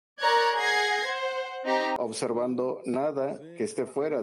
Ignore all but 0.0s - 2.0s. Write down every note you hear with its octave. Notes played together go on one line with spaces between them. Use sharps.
A#4 C#5 D5 A#5 F#6 G#6
G#4 F#5 G#6 A#6 C7
C5 F#5
C4 D#4 G4 A#5